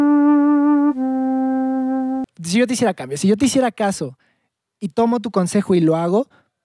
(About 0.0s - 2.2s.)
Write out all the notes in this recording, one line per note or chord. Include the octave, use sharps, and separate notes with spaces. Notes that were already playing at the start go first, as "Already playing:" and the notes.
Already playing: D4
C4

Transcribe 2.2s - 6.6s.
si yo te hiciera cambio, si yo te hiciera caso y tomo tu consejo y lo hago,